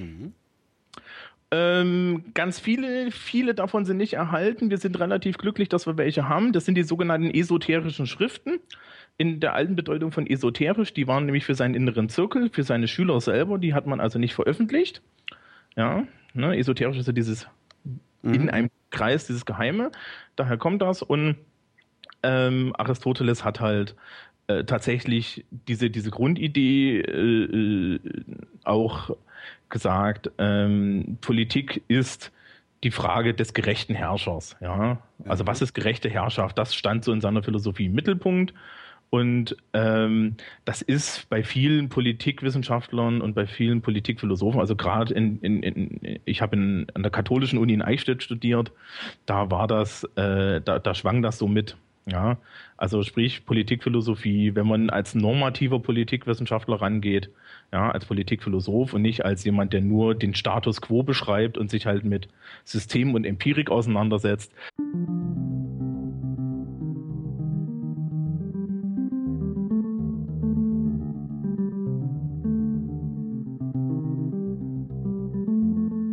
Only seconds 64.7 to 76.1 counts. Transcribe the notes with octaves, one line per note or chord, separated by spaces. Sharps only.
D4
F3
F3
C2
C3
C2
C2
C3
C2
C2
C3
C3
C2
C3
D#3
D#3
C2
C2
D#3
G3
A#3
D#3
D#3
D#3
F2
G3
G3
G3
G3
C4
C4
D#2
G3
G3
A3
A3
D#2
D#2
D#2
A3
A3
D#2
D2
D2
D2
D2
G3
G3
G3
C3
D3
D#2
D#2
A3
D3
D#2
D3
A3
A3
C3
C3
C3
C3
D#3
C3
D#3
G3
C2
C3
C2
C2
G3
C2
G3
A3
F2
A3
A3